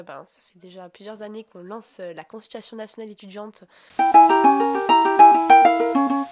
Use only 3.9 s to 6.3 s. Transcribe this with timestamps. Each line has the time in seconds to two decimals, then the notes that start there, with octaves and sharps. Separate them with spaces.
3.99 E4 G5
4.14 E4 G#5
4.29 G4 A#5
4.44 C#4 G#5
4.60 A#4
4.75 G4
4.89 E4 A#5
5.05 G4
5.19 E4 G#5
5.34 E4
5.50 A#4 G5
5.65 E4 F5
5.80 A#4
5.95 C#4
6.10 C#4